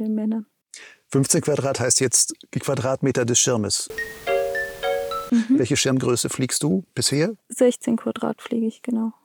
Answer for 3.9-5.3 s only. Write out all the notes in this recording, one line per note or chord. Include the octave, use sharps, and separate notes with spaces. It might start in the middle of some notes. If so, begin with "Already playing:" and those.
Already playing: A4
A#6
G4 A#4 C#5 F5
A6
A#4 C#5 F#5
E6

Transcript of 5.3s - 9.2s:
Mhm. Welche Schirmgröße fliegst du bisher? 16 Quadrat fliege ich, genau.